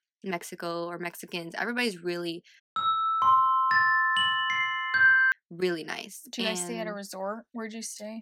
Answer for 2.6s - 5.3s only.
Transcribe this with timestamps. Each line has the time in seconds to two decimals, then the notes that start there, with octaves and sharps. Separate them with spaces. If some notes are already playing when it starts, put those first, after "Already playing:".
2.76 E6
3.22 C6
3.71 A6
4.17 F#7
4.50 C7
4.94 G6